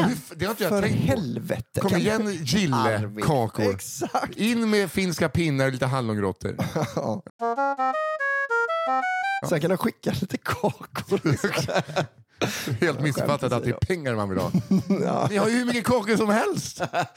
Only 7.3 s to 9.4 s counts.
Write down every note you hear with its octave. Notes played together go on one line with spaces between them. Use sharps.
A#3
C#4
C4
D#5
C#5
A#4
E5
C4
F#5
G5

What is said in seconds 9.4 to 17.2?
Sen kan du skicka lite kakor. Helt missuppfattat att det är pengar man vill ha. Ni har ju hur mycket kakor som helst.